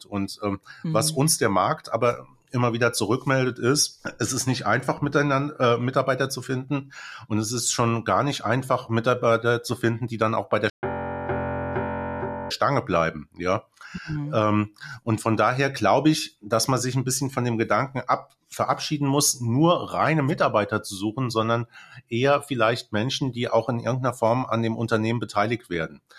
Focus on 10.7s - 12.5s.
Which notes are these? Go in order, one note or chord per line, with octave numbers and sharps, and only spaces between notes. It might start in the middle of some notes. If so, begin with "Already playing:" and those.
F1
F1
F1
F1